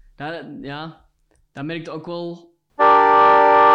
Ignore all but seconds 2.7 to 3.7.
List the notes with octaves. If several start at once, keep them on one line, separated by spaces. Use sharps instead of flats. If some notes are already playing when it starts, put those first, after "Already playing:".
D4 G4 A#4 D5